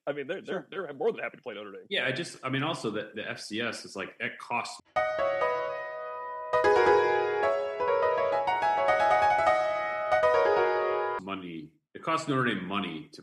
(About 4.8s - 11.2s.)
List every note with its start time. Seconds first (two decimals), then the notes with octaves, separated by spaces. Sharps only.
4.96 D#5 F#5
5.19 C#5 E5
5.41 B4 D#5
6.53 B4 D#5
6.64 G#4 B4
6.76 F#4 A#4
6.86 G#4 B4
7.43 C#5 E5
7.80 B4
7.88 A#4 C#5
8.02 B4 D#5
8.17 C#5 E5
8.32 E5 G#5
8.47 F#5 A#5
8.62 E5 G#5
8.77 C#5 E5
8.88 D#5 F#5
9.00 E5 G#5
9.10 D#5 F#5
9.22 G#5
9.30 F#5
9.38 E5
9.47 D#5 F#5
10.12 D#5 F#5
10.23 B4 D#5
10.34 A#4 C#5
10.45 G#4
10.57 F#4 A#4